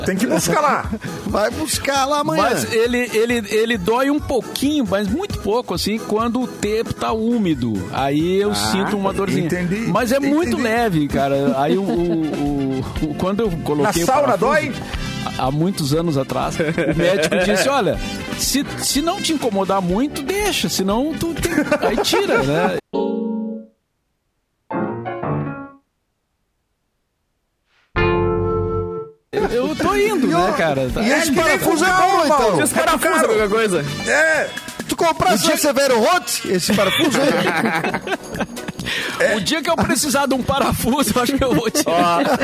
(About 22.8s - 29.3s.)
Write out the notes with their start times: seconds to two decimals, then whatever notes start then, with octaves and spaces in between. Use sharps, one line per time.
22.93 G3 A3 C#4 A#4
24.71 A2 F3 G#3 C#4 C5 A5
24.87 A#2
25.05 F4 C#5 F#5 G5
25.23 G#1 D2 G2 A3 D6
25.46 C#4
27.96 F#1 G2 C#3 F3 F4 A4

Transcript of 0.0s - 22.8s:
Tem que buscar lá. Vai buscar lá amanhã. Mas ele, ele, ele dói um pouquinho, mas muito pouco, assim, quando o tempo tá úmido. Aí eu sinto uma dorzinha. entendi, mas é muito entendi. leve, cara. Aí o, o- o- quando eu coloquei Na o sauna parafuso, dói? Há muitos anos atrás, o médico disse: Olha, Se, se não te incomodar muito, deixa. Senão, tu tem, aí tira, né?